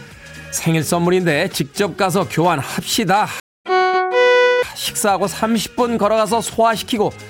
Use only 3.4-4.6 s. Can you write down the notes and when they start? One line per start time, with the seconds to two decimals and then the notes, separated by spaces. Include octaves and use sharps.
3.67 F#4
4.12 B4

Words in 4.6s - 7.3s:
식사하고 30분 걸어가서 소화시키고